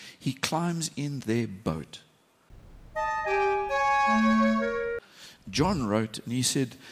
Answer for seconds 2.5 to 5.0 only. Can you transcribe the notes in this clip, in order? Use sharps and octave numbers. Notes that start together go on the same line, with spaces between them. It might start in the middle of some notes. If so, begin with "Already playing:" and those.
D#5 A5
G4 G#5
C#5 G#5
A3
A#4